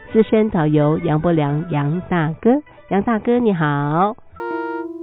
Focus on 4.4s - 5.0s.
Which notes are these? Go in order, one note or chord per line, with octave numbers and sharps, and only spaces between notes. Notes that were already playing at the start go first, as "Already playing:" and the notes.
Already playing: F4 A#4
E4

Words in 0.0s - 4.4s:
资深导游杨伯良杨大哥，杨大哥你好。